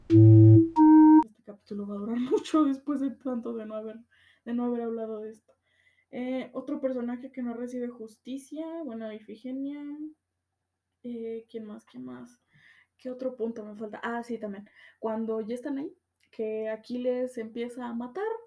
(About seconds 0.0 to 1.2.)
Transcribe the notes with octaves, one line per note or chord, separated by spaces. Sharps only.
A2
D#4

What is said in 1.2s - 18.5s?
Este capítulo va a durar mucho después de tanto de no haber, de no haber hablado de esto. otro personaje que no recibe justicia, bueno, Ifigenia. ¿Quién más? ¿Quién más? ¿Qué otro punto me falta? Ah, sí, también. Cuando ya están ahí, que Aquiles empieza a matar,